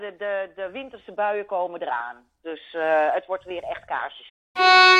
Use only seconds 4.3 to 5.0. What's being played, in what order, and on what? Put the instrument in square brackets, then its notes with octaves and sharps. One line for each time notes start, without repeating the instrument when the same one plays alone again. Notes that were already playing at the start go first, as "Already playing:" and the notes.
[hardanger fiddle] F#4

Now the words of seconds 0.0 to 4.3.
de, de, de, winterse buien komen eraan. Dus uh, het wordt weer echt kaarsjes